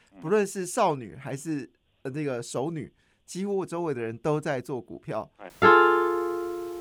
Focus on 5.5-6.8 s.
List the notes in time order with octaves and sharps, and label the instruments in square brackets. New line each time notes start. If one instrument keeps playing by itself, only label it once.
[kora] F4 G#4 A4 F5